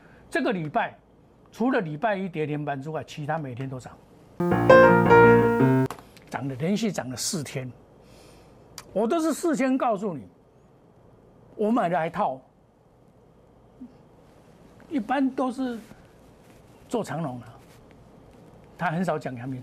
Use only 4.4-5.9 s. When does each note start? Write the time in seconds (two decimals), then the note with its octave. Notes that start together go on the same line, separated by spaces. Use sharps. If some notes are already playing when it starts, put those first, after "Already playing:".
Already playing: F3
4.51 A#1
4.70 A#2 C5
4.83 F3 A#4
5.06 A#1 A#4
5.24 A#3
5.42 A#3
5.60 C3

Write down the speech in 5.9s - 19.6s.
涨了连续涨了四天。我都是事先告诉你，我买的还套，一般都是做长龙的，他很少讲阳明。